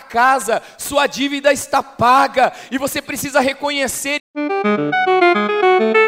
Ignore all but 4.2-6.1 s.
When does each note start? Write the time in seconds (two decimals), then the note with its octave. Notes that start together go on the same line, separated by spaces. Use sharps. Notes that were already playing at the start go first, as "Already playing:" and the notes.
4.36 D4
4.49 G4
4.64 G#3
4.77 D3
4.92 F#5
5.06 F#4
5.21 F4
5.35 G#3
5.49 G#4
5.62 F#4
5.79 A3
5.94 A4